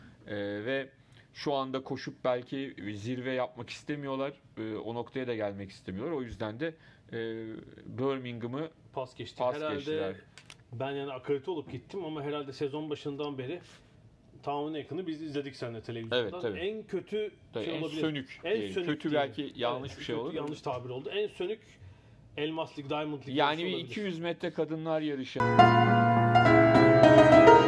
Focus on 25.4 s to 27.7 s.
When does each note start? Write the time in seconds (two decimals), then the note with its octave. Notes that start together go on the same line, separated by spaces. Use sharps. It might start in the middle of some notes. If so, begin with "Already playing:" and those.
Already playing: C#2 A#2 B4 B5
25.58 A#2 F4 F5
25.87 A#2
26.16 A#2
26.35 F5
26.45 C#2 E4 E5
26.74 C3 E4 E5
27.03 C#2 D#4 D#5
27.18 D#4 D#5
27.32 C3 E4 E5
27.47 A#4 A#5